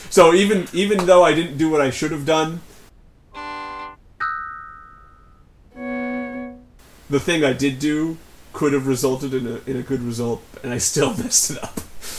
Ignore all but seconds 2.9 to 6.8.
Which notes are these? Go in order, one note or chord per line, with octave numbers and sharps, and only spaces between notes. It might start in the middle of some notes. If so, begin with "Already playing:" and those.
G3 B3 D4 C6
D#6 E6 F#6 G6 A#6
B3 C#5